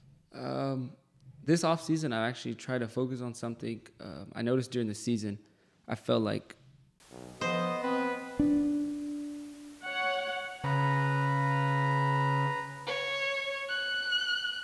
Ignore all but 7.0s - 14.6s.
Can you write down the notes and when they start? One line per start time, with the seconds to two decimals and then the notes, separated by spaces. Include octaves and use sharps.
7.10 B1
7.41 F3 B3 C5 D#5
7.83 C4 B4
8.39 D4
9.84 C#5 F#5
10.64 C#3 B4 A#5
12.86 C#5
13.69 F#6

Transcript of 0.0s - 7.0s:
Um, this off season, I actually try to focus on something. Um, I noticed during the season, I felt like